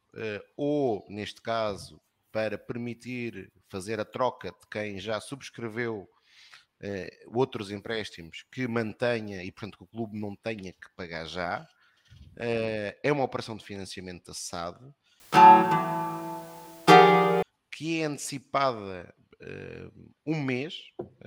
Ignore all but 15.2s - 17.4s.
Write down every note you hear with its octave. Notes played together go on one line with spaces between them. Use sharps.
E2 A2 F#3 A5
E3
F3 G4 G#4 A#4 D5 F#5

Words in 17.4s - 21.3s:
que é antecipada um mês,